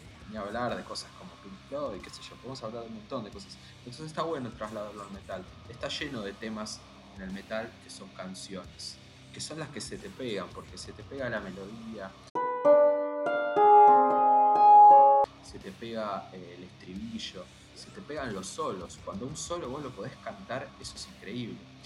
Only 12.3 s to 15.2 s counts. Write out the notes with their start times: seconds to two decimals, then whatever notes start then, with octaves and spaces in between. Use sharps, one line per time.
12.35 B4
12.65 D4
13.26 F5
13.56 G#4
13.87 C4
14.10 D#5
14.55 G#5
14.91 C#5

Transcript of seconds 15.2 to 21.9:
se te pega eh, el estribillo, se te pegan los solos. Cuando un solo vos lo podés cantar, eso es increíble.